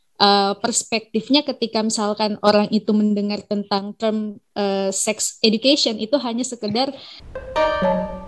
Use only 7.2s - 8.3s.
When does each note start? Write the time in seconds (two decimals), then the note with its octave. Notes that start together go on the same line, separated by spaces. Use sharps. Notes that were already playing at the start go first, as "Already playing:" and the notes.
7.35 C5
7.56 D#4 D5
7.82 F#3 C#5 A5